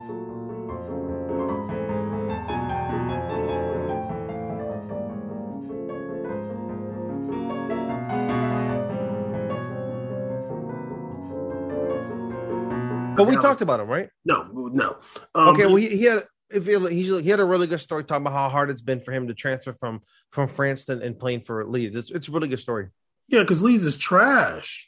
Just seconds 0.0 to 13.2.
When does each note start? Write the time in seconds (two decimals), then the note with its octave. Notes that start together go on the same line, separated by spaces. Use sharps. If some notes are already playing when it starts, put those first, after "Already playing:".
Already playing: A#2 A5
0.08 F#3 A3
0.29 A#2
0.49 F#3 A3
0.69 F2 C6
0.88 C#3 F#3 A3 C4
1.08 F2
1.29 C#3 F#3 A3 C4
1.39 C6
1.48 G#2 B5
1.69 E3 A3 C4
1.89 G#2
2.09 E3 A3 C4
2.28 E2 A5
2.48 B2 F#3 G#5
2.69 E2 G5
2.89 B2 F#3
3.09 F2 G#5
3.28 D3 F#3 A3 A5
3.49 F2 G#5
3.69 D3 F#3 A3
3.89 A2 G5
4.09 E3 A3
4.29 A2 F5
4.50 E3 A3 E5
4.59 D5
4.69 G#2 D#5
4.89 E3 G3 A#3 D5
5.09 G#2 C#5
5.29 E3 G3 A#3
5.49 C#3
5.69 F3 A3
5.89 C#3 C#5
6.09 F3 A3
6.24 B4
6.29 G#2 C5
6.49 F3 A#3
6.69 G#2
6.89 F3 A#3
7.09 C#3
7.29 F#3 A#3
7.49 C#3 C#5
7.69 F#3 A#3 E5
7.89 B2 F5
8.09 G#3 B3 F#5
8.29 B2 F5
8.42 E5
8.50 G#3 B3
8.56 D#5
8.69 G#2 D5
8.89 E3 G3 C4
9.09 G#2
9.30 E3 G3 C4
9.49 B2 C#5
9.69 G3 C4
9.89 B2
10.09 G3 C4
10.29 C3 C5
10.49 D#3 F#3 A#3
10.69 C3 B4
10.90 D#3 F#3 A#3
11.09 F#2
11.30 D3 F3 A3 C4
11.50 F#2 C5
11.70 D3 F3 A3 C4 D5
11.85 C5
11.90 A#2 C#5
12.10 F#3 A#3
12.30 A#2 C5
12.50 F#3 A#3
12.70 B2
12.90 F#3 B3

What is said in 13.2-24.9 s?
But we talked about him, right? No, no. Um, okay, well he, he had if he, he's, he had a really good story talking about how hard it's been for him to transfer from from France and, and playing for Leeds. It's it's a really good story. yeah, because Leeds is trash.